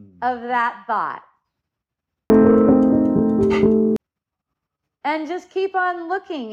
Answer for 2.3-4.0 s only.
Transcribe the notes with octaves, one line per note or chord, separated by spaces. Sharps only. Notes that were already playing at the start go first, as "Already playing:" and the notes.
Already playing: A3 C4 D#4
A#4
C4
D#4
A3
G4
A3